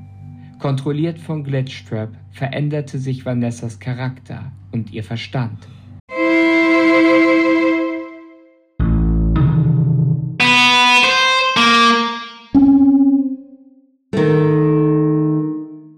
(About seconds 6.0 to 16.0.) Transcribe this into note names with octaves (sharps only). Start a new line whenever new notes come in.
E4 C5
A1
C3 D#3 E3
B3
C5
A#3
C4 C#4
D#3 A3